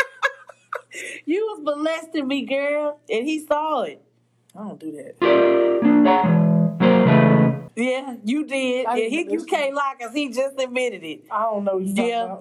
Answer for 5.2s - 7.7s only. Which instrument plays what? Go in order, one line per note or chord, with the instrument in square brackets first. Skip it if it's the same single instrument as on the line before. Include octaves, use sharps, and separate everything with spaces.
[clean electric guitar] F4 G4 A#4 D5
A#3 D4
G#4 C#5 F#5 A#5
E3 G#3
F#3 A#3 A#4 C5
C#3 E3 G#3 A3 B4